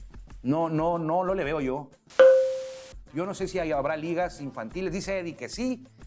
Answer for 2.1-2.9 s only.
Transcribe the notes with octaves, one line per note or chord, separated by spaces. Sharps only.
C5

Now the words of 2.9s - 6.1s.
Yo no sé si habrá ligas infantiles. Dice Eddie que sí,